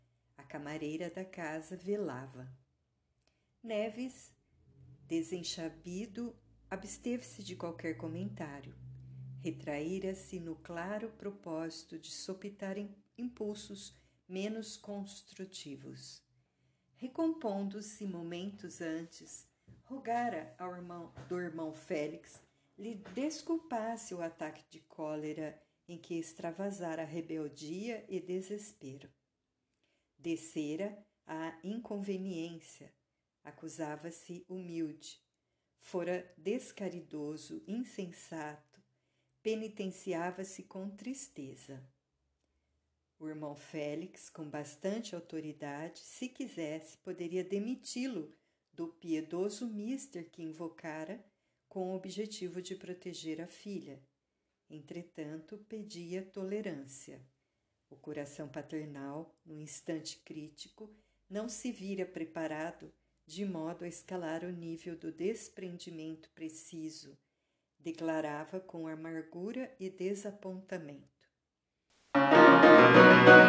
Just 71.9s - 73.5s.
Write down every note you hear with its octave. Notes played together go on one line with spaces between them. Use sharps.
C#3
F3 A#3 D#4
C#3
F3 A#3 D#4
B2
F#3 B3 D#4 F#4
B2
F#3 B3 D#4 F#4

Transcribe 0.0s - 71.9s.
A camareira da casa velava. Neves, desenchabido, absteve-se de qualquer comentário retraíra-se no claro propósito de sopitar impulsos menos construtivos. Recompondo-se momentos antes, rogara ao irmão, do irmão Félix lhe desculpasse o ataque de cólera em que extravasara rebeldia e desespero. Descera a inconveniência, acusava-se humilde, fora descaridoso, insensato, penitenciava-se com tristeza. O irmão Félix, com bastante autoridade, se quisesse, poderia demiti-lo do piedoso mister que invocara com o objetivo de proteger a filha. Entretanto, pedia tolerância. O coração paternal, no instante crítico, não se vira preparado de modo a escalar o nível do desprendimento preciso declarava com amargura e desapontamento.